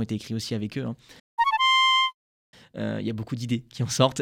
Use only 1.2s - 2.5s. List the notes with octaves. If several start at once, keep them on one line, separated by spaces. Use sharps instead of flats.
A#5
C#6
A5
C6